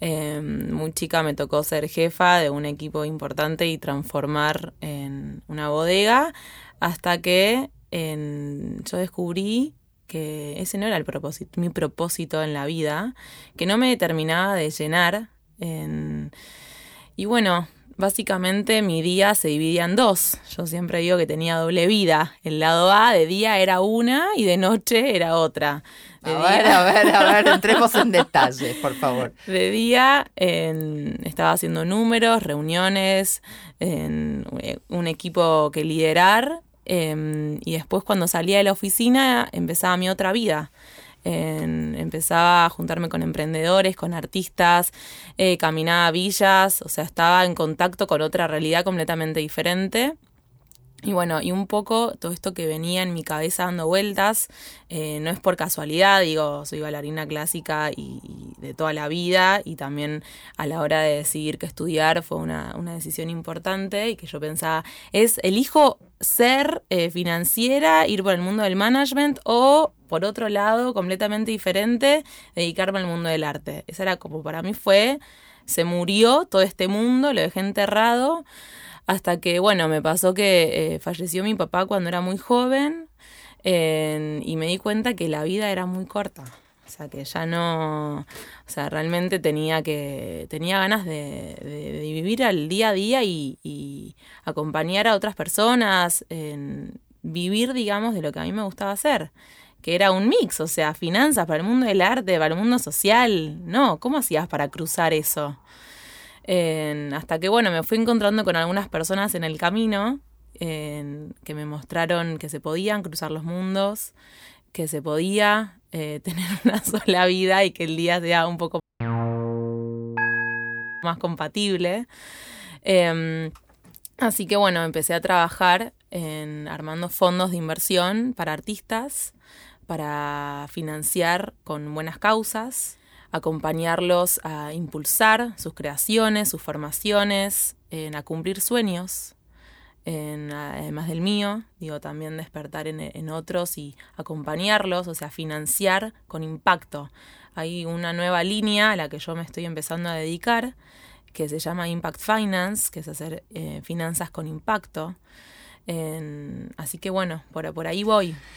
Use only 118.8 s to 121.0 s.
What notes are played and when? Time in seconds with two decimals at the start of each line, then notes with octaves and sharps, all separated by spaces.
119.00 A#2
120.17 A5 G#6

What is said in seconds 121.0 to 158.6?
más compatible. Em, así que bueno, empecé a trabajar en armando fondos de inversión para artistas, para financiar con buenas causas, acompañarlos a impulsar sus creaciones, sus formaciones, a cumplir sueños. además del mío, digo, también despertar en, otros y acompañarlos, o sea, financiar con impacto. Hay una nueva línea a la que yo me estoy empezando a dedicar, que se llama Impact Finance, que es hacer eh, finanzas con impacto. así que bueno, por ahí voy.